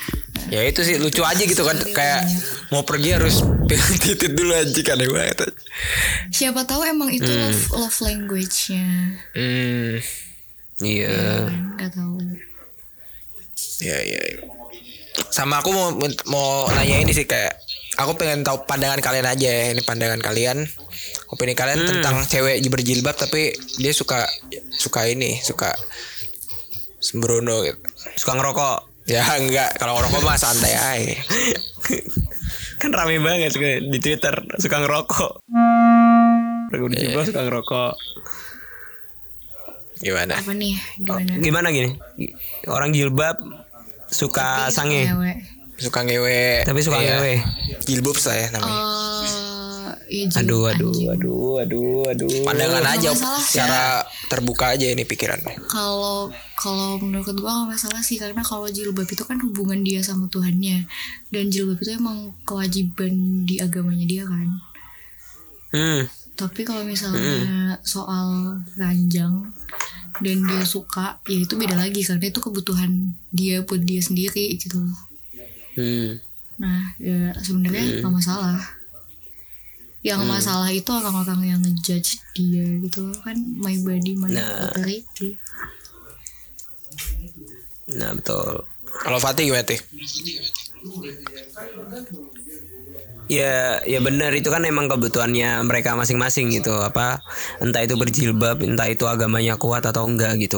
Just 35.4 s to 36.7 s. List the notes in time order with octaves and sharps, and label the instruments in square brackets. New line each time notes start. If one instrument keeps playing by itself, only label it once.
[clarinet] A#3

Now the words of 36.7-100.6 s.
Di Twitter suka ngerokok. Gimana Apa nih? Gimana? Gimana gini? Orang jilbab suka sange, Ngewe. suka ngewe tapi suka Iya. ngewe. jilbab saya namanya Eh, iya, Aduh, aduh, anjing. aduh, aduh, aduh. pandangan Nggak aja masalah. secara terbuka aja ini pikirannya Kalau kalau menurut gua gak masalah sih karena kalau jilbab itu kan hubungan dia sama Tuhannya dan jilbab itu emang kewajiban di agamanya dia kan. Hmm. Tapi kalau misalnya soal ranjang dan dia suka, ya itu beda lagi karena itu kebutuhan dia buat dia sendiri gitu. loh. Hmm. Nah, ya sebenarnya nggak masalah. Yang masalah itu orang-orang yang ngejudge dia gitu kan my body my Nah. authority. Nah, betul. kalau Fatih gimana Tih? Ya, ya benar itu kan emang kebutuhannya mereka masing-masing gitu. Apa entah itu berjilbab, entah itu agamanya kuat atau enggak gitu.